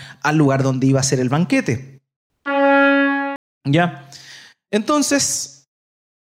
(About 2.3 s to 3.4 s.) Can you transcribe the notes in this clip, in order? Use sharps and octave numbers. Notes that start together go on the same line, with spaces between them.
C#4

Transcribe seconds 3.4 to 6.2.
¿Ya? Entonces,